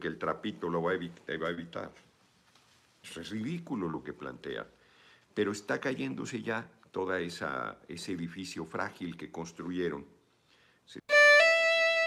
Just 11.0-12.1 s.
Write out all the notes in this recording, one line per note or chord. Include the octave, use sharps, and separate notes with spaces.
D5
E5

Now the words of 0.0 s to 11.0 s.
que el trapito lo va a, evitar. Es ridículo lo que plantea. Pero está cayéndose ya todo ese edificio frágil que construyeron. Se